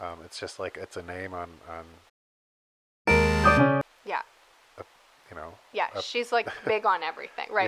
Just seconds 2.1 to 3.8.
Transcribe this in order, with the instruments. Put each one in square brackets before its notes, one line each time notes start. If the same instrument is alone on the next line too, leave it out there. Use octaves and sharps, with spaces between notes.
[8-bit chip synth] D#2 G#3 A5 [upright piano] A#4 [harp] D7
[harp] D5 D#6 G6
[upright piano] C#3 C#4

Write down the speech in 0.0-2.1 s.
Um, it's just like it's a name on on